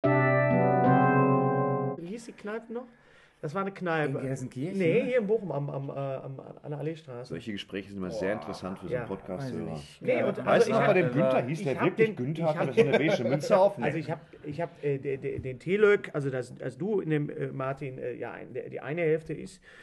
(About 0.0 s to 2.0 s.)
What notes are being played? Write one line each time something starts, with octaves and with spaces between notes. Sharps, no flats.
C3 D4 G4 D5 E5
F#3 B3
C#3 C4 C5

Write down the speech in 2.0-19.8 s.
Wie hieß die Kneipe noch? Das war eine Kneipe. In Gelsenkirchen? Nee, hier in Bochum am, am, äh, am, an der Alleestraße. Solche Gespräche sind immer sehr interessant für so einen Ja, Podcast. weiß ich nicht. Nee, und Weißt also du ich noch, bei dem Günther hieß der wirklich den- Günther, hat er so eine beige Münze auf? Nee. Also ich habe ich hab, äh, de- de- den Telök, also das, als du in dem äh, Martin, äh, ja, die eine Hälfte ist.